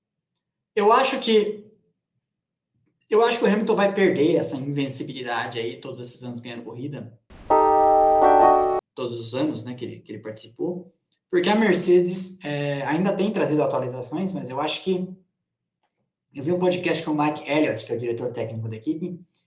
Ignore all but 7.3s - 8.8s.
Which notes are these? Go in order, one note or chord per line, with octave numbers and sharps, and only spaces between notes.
D#4 G4 A4
D4 F#4 E5 G5
F#4 D#5 A5